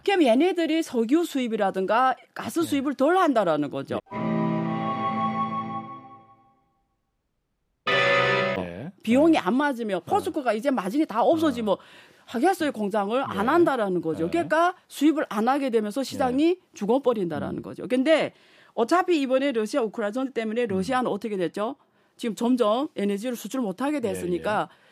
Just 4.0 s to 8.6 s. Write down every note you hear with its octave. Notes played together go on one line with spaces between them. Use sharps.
A2 C3 E3 G4 D#5 B5
G5 C#6
C2 C3 F#3 G3 B4 D#6 A6 B6